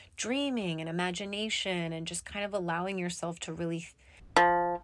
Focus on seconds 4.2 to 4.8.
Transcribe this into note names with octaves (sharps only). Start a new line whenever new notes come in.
F3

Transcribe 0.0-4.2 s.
dreaming and imagination and just kind of allowing yourself to really